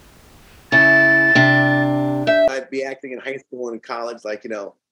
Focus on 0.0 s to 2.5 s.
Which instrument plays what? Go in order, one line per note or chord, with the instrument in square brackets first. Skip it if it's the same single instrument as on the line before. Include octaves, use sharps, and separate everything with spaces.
[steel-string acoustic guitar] C#3 E4 [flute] A6
[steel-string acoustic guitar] C3 D4
[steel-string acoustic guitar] E5 [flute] G6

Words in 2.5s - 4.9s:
I'd be acting in high school and college, like you know,